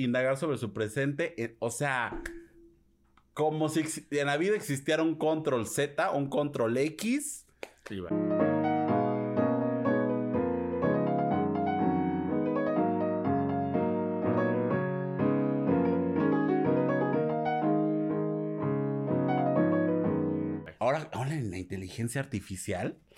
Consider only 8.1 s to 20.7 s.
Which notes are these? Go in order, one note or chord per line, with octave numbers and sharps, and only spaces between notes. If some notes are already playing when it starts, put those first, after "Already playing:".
Already playing: G#2 F3 G#3 D#4
D#5
G#2 D#3 A#3 D#4 C#5
F#5
B2 G#3 B3 D#4 F5
B2 A#3 C#4 D#5
D#5
B2 G#3 B3 D#4 C#5
B4
F2 F3 A#3 B4
B4
C#3 F3 G#3 B3 D#4 C#5
D#5
F5
F5
F#2 D#3 G#3 F#5
F5
F#5
F2 D#3 F#3 C#4
D#3 G#3 B3 D#4
B4
C#5
D#5
G#2 F#3 A#3 F5
D#5
F#2 C#3 G#3 C#4 F5
F5
G#2 F#3 A#3 D#4
A#2 F#3 B3 D#4 D#5
D#5
C#5
B4
C#3 F#3 C#4 C#5
C#3 G#3 B3 D#4
F#2 F3 A#3 C#4 B4
A#4
B4
D#3 G#3 C#4 A#4
G#4
F#4
C#3 F#3 B3 D#4 A#4
B4
C#5
G#4
D#3 A#3 D#4 A#4
F5
F#5
D#3 G#3 D#4 F5
D#3 G#3 D#4
C#3 G#3 D#4
C#3 F#3 B3 D#4
F#5
F5
D#5
G#2 F3 B3 D#4 C#5
C#5
B4
F#2 D#3 G#3 B3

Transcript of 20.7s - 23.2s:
Ahora, ahora en la inteligencia artificial,